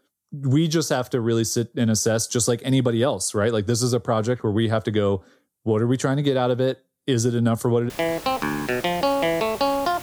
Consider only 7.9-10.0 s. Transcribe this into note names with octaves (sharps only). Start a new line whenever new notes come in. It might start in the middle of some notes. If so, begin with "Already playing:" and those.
E3
C4
D2
B2
F3
C#4
E3
A3
C#4
F4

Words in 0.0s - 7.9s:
we just have to really sit and assess just like anybody else right? Like this is a project where we have to go what are we trying to get out of it is it enough for what it